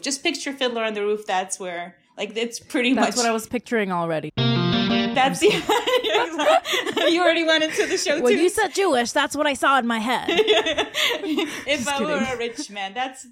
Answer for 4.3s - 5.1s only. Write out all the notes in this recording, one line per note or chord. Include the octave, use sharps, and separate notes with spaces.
C3 A#3
F3
G3 A#3
G3 A#3